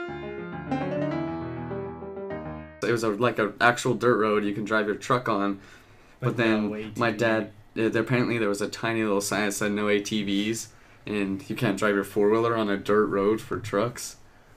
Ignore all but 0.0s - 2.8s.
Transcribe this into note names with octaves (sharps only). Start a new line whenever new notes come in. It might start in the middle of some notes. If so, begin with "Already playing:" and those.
Already playing: F4
D2
G#3
F3
D2
D3 C4
F#3 C#4
D4
D3 D#4
E2 E4
E2
B2
E2
G3
E2
G3
G3
D#2 D#4
D#2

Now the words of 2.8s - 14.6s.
It was a, like an actual dirt road you can drive your truck on. But then no my dad, apparently there was a tiny little sign that said no ATVs, and you can't drive your four wheeler on a dirt road for trucks.